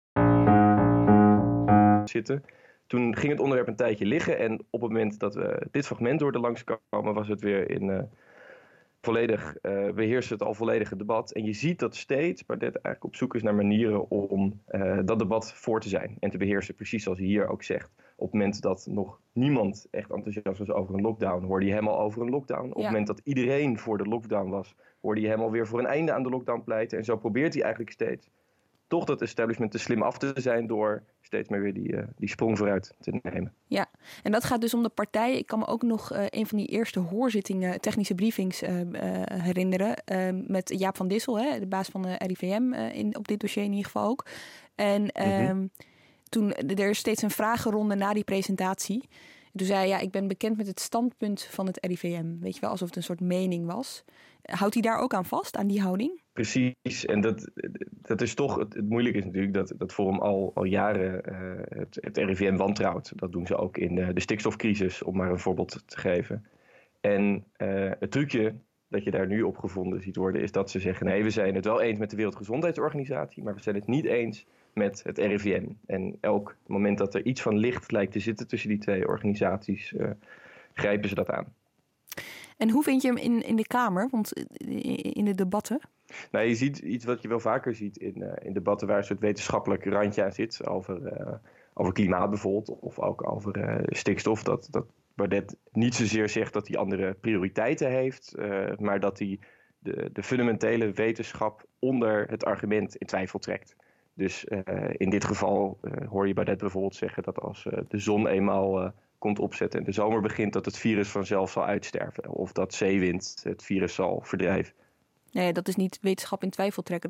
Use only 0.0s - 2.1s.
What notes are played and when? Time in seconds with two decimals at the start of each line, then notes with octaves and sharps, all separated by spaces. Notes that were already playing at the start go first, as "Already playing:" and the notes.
0.16 A#1
0.47 G#2 G#3
0.77 A#1
1.07 G#2 G#3
1.37 A#1
1.68 G#2 G#3